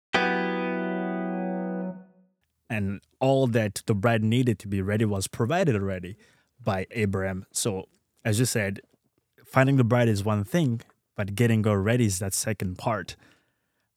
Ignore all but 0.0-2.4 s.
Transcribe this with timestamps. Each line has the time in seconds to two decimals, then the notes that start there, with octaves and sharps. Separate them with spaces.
0.14 F#3 B3 E4 G4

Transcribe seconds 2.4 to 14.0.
And all that the bride needed to be ready was provided already by Abraham. So, as you said, finding the bride is one thing, but getting her ready is that second part.